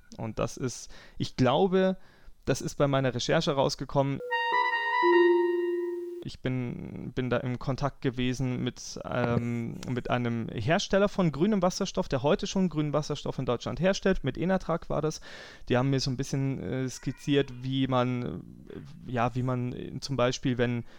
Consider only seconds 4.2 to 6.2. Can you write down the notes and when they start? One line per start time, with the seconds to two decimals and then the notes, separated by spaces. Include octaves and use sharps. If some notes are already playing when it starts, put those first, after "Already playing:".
Already playing: B4
4.32 A#5
4.52 G#4 B5
4.64 B5
4.72 A#5
4.92 B5
5.03 F4
5.12 F#4 A#5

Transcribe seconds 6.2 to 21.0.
Ich bin, bin da im Kontakt gewesen mit, ähm, mit einem Hersteller von grünem Wasserstoff, der heute schon grünen Wasserstoff in Deutschland herstellt. Mit Enatrag war das. Die haben mir so ein bisschen äh, skizziert, wie man, äh, ja, wie man äh, zum Beispiel, wenn